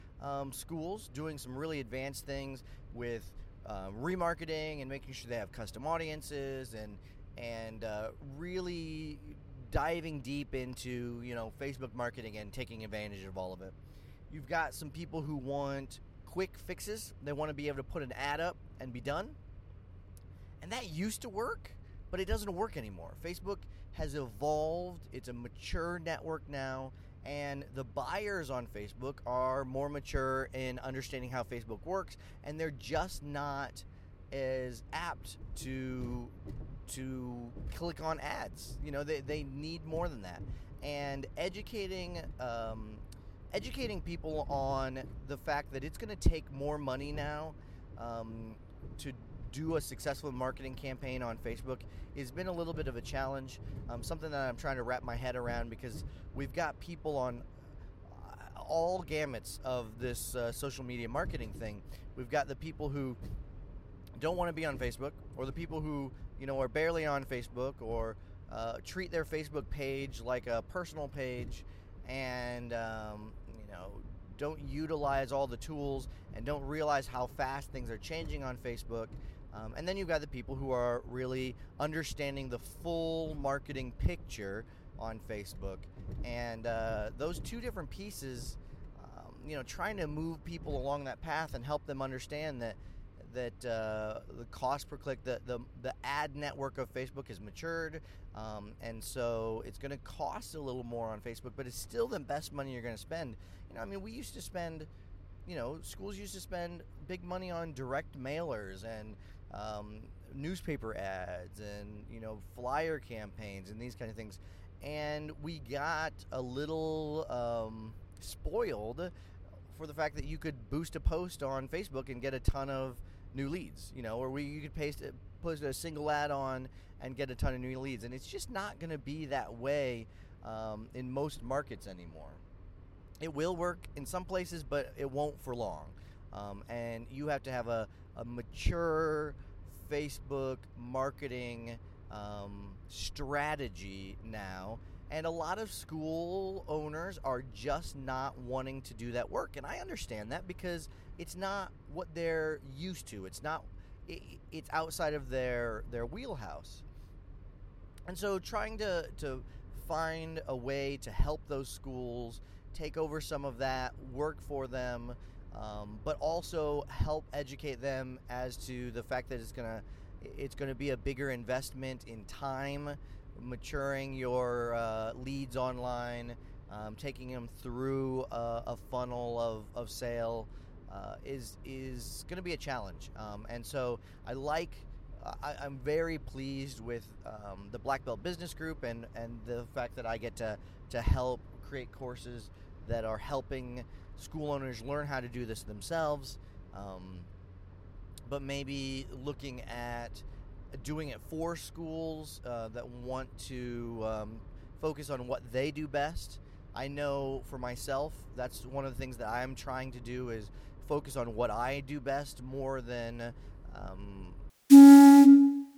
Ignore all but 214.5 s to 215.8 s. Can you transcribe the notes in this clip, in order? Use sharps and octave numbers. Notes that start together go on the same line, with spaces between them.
C#4